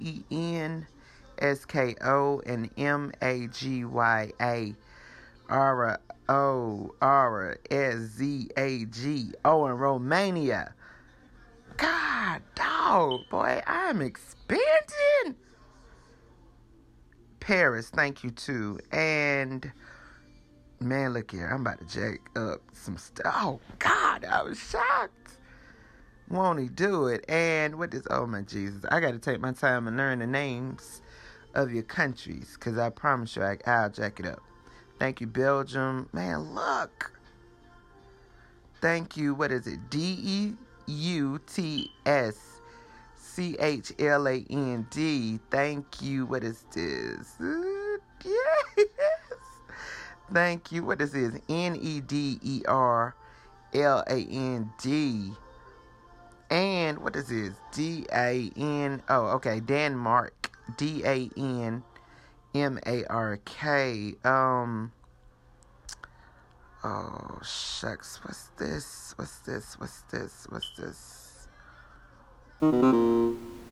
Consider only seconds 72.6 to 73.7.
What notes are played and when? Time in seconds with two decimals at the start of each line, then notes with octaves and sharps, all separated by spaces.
72.62 D#3
72.72 B2
72.82 C3
72.92 A#2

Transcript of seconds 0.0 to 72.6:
E N S K O and M A G Y A. R O R S Z A G. Oh, in Romania. God, dog, boy, I'm expanding. Paris, thank you too. And man, look here, I'm about to jack up some stuff. Oh God, I was shocked. Won't he do it? And what is oh my Jesus? I got to take my time and learn the names of your countries, because I promise you, I, I'll jack it up. Thank you, Belgium. Man, look. Thank you. What is it? D E U T S C H L A N D. Thank you. What is this? yes. Thank you. What is this? is N E D E R L A N D. And what is this? is D A N. Oh, okay. Denmark. D A N M A R K. Um. Oh shucks. What's this? What's this? What's this? What's this?